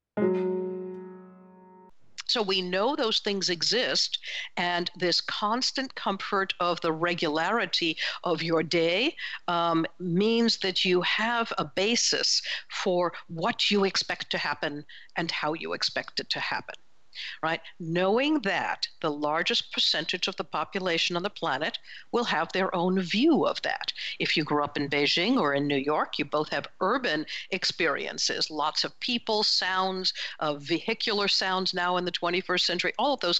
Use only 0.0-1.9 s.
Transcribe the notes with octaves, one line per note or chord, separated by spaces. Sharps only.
G#3
F#3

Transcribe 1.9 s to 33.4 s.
So we know those things exist, and this constant comfort of the regularity of your day um, means that you have a basis for what you expect to happen and how you expect it to happen right? Knowing that the largest percentage of the population on the planet will have their own view of that. If you grew up in Beijing or in New York, you both have urban experiences, lots of people, sounds, uh, vehicular sounds now in the 21st century, all of those